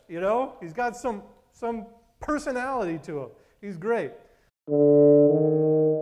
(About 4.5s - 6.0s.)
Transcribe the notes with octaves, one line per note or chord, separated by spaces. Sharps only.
D3
D#3